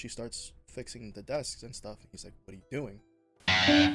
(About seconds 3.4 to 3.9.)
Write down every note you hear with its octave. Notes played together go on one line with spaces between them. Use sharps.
F#2
G2
F#2 D4